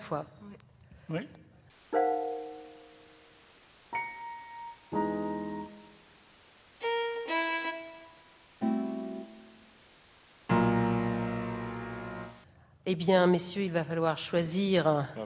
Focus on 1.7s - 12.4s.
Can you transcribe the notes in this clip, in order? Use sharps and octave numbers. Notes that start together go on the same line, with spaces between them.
D#4 A#4 C5 F5 F#5
A#5 C#7
E2 G#3 D#4 A#5
A#4
E4
G3 A3 B3 C4 E4 F#4
B1 A#2